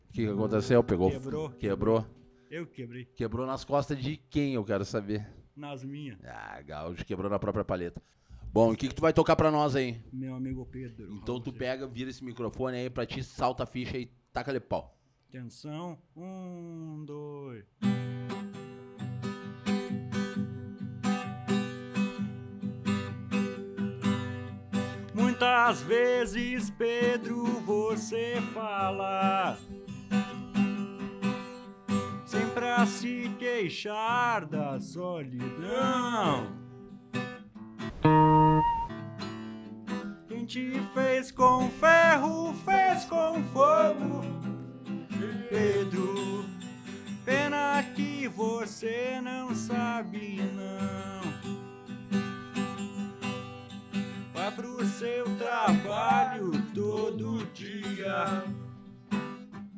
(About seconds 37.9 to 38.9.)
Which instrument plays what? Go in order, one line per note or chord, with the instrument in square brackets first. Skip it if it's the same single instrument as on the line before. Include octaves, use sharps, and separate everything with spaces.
[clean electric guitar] D#3 [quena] A#5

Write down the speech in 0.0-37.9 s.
O que, que aconteceu? Pegou? Quebrou. Quebrou. Eu que quebrei. Quebrou nas costas de quem, eu quero saber. Nas minhas. Ah, Gaúcho quebrou na própria paleta. Bom, o que, que tu vai tocar pra nós aí? Meu amigo Pedro. Então tu pega, vira esse microfone aí pra ti, salta a ficha e taca-lhe pau. Atenção. Um, dois. Muitas vezes, Pedro, você fala sem pra se queixar da solidão.